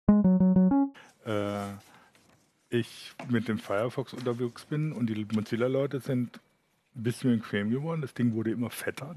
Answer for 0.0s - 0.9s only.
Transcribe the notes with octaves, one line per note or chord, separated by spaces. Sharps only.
G#3
F#3
F#3
F#3
C#4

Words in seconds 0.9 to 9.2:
äh, ich mit dem Firefox unterwegs bin und die Mozilla-Leute sind ein bisschen bequem geworden. Das Ding wurde immer fetter.